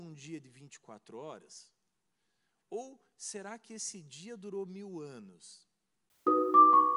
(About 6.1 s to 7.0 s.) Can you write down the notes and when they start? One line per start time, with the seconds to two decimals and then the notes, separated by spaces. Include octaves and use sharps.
6.26 D#4 F#4 B4 D#6
6.54 D6
6.73 C#6